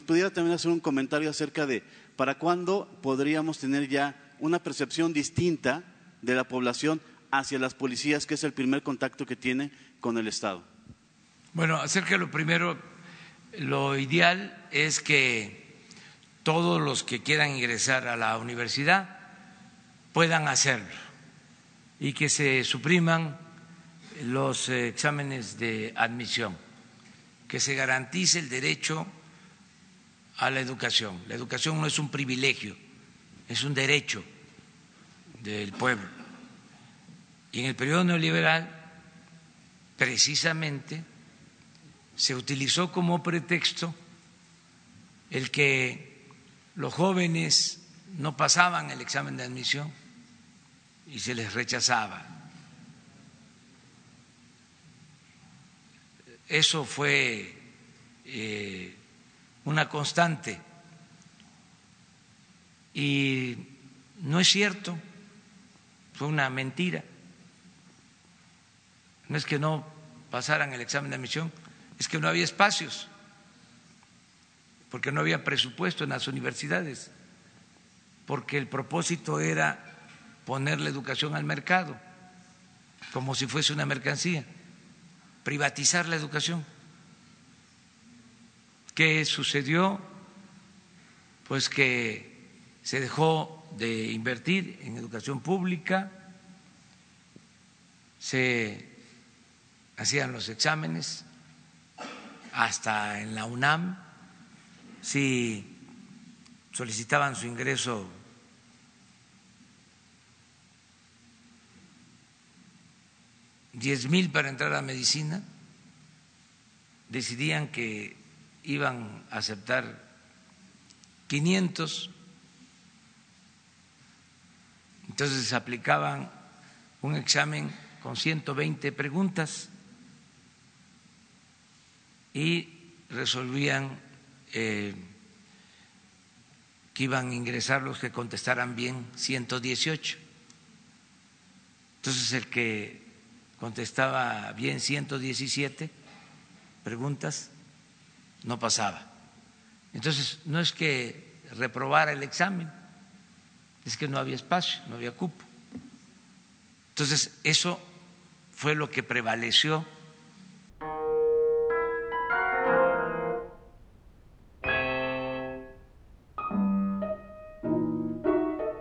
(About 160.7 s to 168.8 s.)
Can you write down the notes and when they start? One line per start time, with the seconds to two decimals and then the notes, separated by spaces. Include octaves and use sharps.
160.81 D#3
161.70 E4
162.12 B5
162.30 F#4 A#4 F5
162.52 C3
162.64 E3 F3 G#3 A#3
164.64 C3 A3 E5 G#6 D#7
166.38 D#6
166.51 G2
167.02 D#5
167.63 A#2 E3 D#4
168.24 D#4 F#4 E5 C#6
168.59 A4 D#5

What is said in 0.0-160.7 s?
pudiera también hacer un comentario acerca de para cuándo podríamos tener ya una percepción distinta de la población hacia las policías, que es el primer contacto que tiene con el Estado. Bueno, acerca de lo primero, lo ideal es que todos los que quieran ingresar a la universidad puedan hacerlo y que se supriman los exámenes de admisión, que se garantice el derecho a la educación. La educación no es un privilegio, es un derecho del pueblo. Y en el periodo neoliberal, precisamente, se utilizó como pretexto el que los jóvenes no pasaban el examen de admisión y se les rechazaba. Eso fue eh, una constante. Y no es cierto, fue una mentira. No es que no pasaran el examen de admisión, es que no había espacios, porque no había presupuesto en las universidades, porque el propósito era poner la educación al mercado, como si fuese una mercancía, privatizar la educación. ¿Qué sucedió? Pues que se dejó de invertir en educación pública, se hacían los exámenes hasta en la UNAM, si solicitaban su ingreso. Diez mil para entrar a medicina, decidían que iban a aceptar 500, entonces aplicaban un examen con 120 preguntas y resolvían eh, que iban a ingresar los que contestaran bien 118. Entonces el que contestaba bien 117 preguntas no pasaba. Entonces, no es que reprobara el examen, es que no había espacio, no había cupo. Entonces, eso fue lo que prevaleció